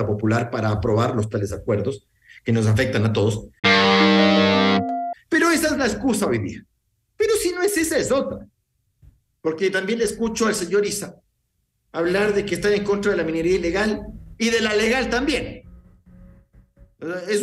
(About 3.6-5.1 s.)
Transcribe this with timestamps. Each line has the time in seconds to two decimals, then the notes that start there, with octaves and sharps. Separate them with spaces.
3.65 G2 A#4
3.84 A#4
4.00 D#4
4.19 D#5
4.36 A#4
4.54 C4
4.72 F5
4.89 F5